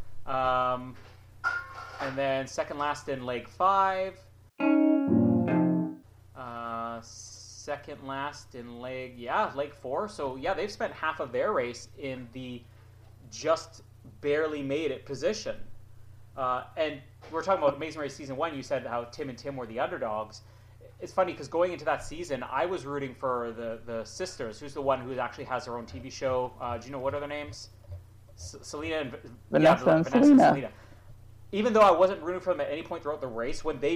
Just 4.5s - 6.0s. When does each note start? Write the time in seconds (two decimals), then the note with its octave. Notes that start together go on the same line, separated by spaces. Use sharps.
4.60 C#4 D#4
5.08 G2 A#2 F3
5.48 F2 C3 D#4